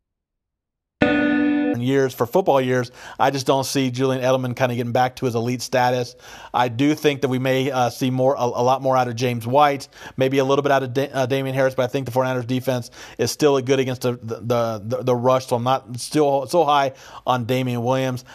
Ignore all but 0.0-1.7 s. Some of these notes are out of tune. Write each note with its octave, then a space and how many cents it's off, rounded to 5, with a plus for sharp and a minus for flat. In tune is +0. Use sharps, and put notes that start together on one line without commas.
B3 +0 D4 +0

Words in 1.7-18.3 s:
in years for football years. I just don't see Julian Edelman kind of getting back to his elite status. I do think that we may uh, see more a, a, lot more out of James White, maybe a little bit out of da- uh, Damien Harris, but I think the 49ers defense is still good against the the, the, the rush, so I'm not still so high on Damien Williams.